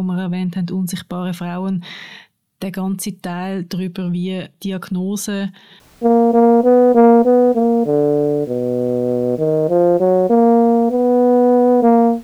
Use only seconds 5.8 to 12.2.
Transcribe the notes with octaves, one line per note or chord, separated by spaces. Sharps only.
A#3
A#3
B3
A#3
B3
A#3
D3
B2
D#3
F3
F#3
A#3
B3
A#3